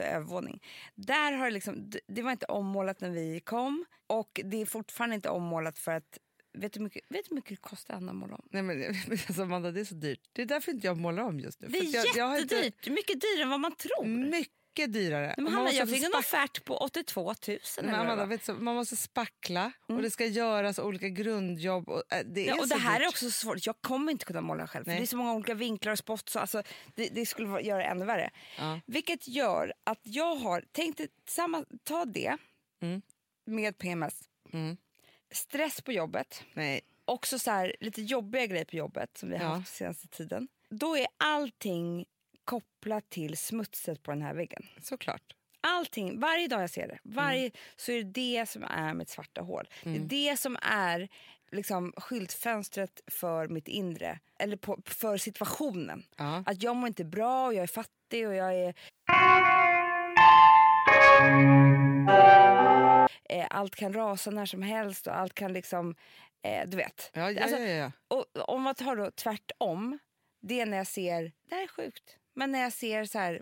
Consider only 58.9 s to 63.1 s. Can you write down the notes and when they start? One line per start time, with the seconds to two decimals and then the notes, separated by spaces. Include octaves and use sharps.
59.09 F4 F#4
59.45 F4
60.17 A5 C6
60.87 G#4 C#5 D#5 G#5
61.19 C#3
62.07 B2 G3 G5
62.57 C3 C4 G4 A5